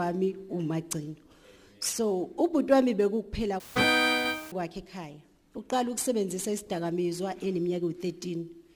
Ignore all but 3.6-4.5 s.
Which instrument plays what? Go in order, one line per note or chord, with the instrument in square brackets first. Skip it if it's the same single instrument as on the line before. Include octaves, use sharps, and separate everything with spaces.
[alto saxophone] B3 [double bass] D#4 [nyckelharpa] G5